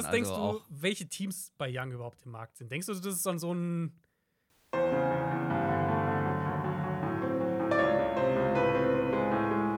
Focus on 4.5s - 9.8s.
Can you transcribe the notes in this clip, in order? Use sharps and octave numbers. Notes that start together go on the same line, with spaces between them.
E2 C5
C#3
E2
E2
G2
D3
A3
D3
F#3
D#2
F#3
F#3
A2
C4
F#3
A2
D5
C#2 C#5
C#2
C3 C5
C#2
A2 B4
C4
C4
G#3
A2
G#3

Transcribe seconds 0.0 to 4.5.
Was, was denkst also du, welche Teams bei Young überhaupt im Markt sind? Denkst du, das ist dann so ein,